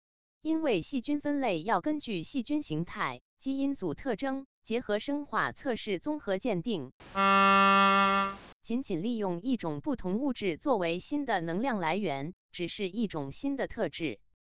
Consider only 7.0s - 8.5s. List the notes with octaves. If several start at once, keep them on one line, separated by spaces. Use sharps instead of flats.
G3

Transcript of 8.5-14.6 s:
仅仅利用一种不同物质作为新的能量来源，只是一种新的特质。